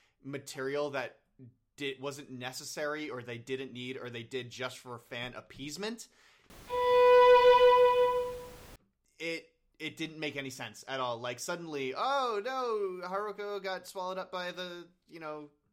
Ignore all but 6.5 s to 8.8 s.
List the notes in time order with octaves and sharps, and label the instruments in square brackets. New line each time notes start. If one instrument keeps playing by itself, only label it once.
[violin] B4